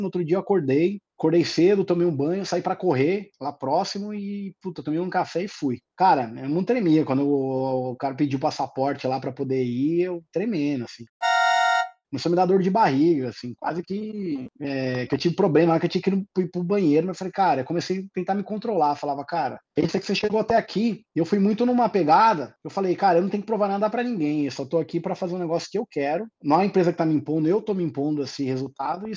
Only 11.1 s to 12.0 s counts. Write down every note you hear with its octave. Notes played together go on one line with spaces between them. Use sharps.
F5 F#5 A#5 F6